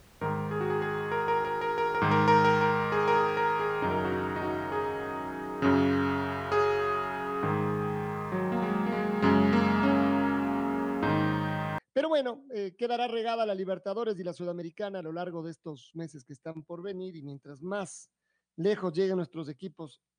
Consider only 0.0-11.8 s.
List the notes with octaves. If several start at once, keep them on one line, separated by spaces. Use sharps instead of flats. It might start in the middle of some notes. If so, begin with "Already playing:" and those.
G#2 D#3 A#4
G#4
F#4
G#4
G#4
A#4
A#4
A#4
A#4
A#4
A#4
G#2 D#3
A#4
A#4
A#4
A#4
G#4
A#4
G#4
A#4
G#4
F#2 C#3 D#4
A#4
G#4
F#4
D#4
D#4
F#4
G#4
F#2 C#3
G#4
G#2 D#3
F#3
A#3
G#3
A#3
G#3
F#2 C#3 G#3
A#3
C#4
G#2 D#3 D#4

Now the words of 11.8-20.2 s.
Pero bueno, eh, quedará regada la Libertadores y la Sudamericana a lo largo de estos meses que están por venir y mientras más lejos lleguen nuestros equipos,